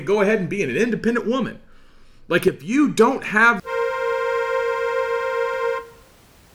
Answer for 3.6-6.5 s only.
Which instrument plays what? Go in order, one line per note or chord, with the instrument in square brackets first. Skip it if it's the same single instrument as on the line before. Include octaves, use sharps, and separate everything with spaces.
[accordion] A#4 C5